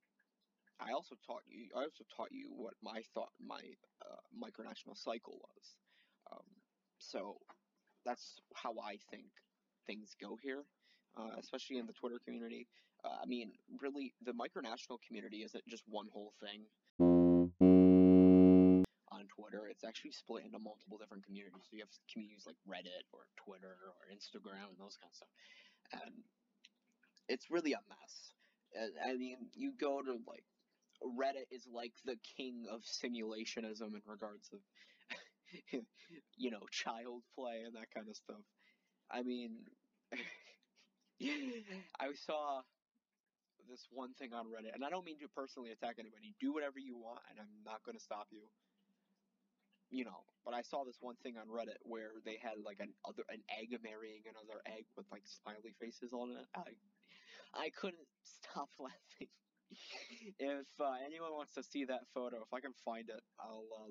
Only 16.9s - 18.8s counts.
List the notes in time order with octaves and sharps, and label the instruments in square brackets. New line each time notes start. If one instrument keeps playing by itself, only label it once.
[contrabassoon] F2
F#2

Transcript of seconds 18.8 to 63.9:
on Twitter. It's actually split into multiple different communities. So you have communities like Reddit or Twitter or Instagram and those kind of stuff. And it's really a mess. I mean, you go to like Reddit is like the king of simulationism in regards of you know child play and that kind of stuff. I mean, I saw this one thing on Reddit, and I don't mean to personally attack anybody. Do whatever you want, and I'm not going to stop you. You know, but I saw this one thing on Reddit where they had like an other an egg marrying another egg with like smiley faces on it. I I couldn't stop laughing. if uh, anyone wants to see that photo, if I can find it, I'll uh,